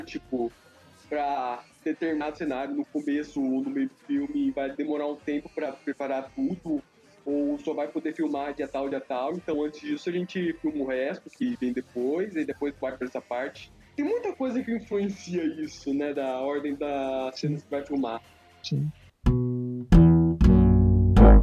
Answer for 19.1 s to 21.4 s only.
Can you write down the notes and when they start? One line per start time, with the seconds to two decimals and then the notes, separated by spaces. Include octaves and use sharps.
19.26 B2
19.92 E2 E3
20.41 A#1 F#2
21.16 G#1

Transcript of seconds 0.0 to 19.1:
tipo, pra determinado cenário no começo ou no meio do filme vai demorar um tempo para preparar tudo, ou só vai poder filmar dia tal, dia tal. Então antes disso a gente filma o resto, que vem depois, e depois vai para essa parte. Tem muita coisa que influencia isso, né, da ordem das cenas que vai filmar. Sim.